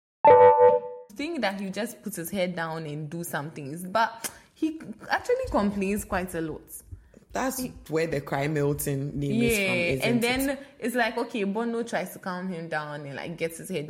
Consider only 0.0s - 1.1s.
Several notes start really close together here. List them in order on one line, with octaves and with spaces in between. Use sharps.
A5 D5 B4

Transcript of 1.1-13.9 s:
think that he just puts his head down and do some things, but he actually complains quite a lot. That's where the crime Milton name is from. Yeah, and it? then it's like okay, Bono tries to calm him down and like gets his head